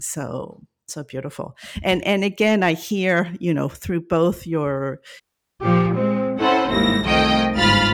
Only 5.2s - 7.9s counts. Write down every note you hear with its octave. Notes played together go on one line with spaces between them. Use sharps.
A#2 F3 G4
G#3 C4
C4 C#4 E4 A4 C5 F#5
G1 D#2 G#2 E4 A#6
C2 F2 D#3 A3 D#5 G5
G1 G#2 F4 B5 F6 A6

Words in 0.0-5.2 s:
So so beautiful. And and again i hear you know through both your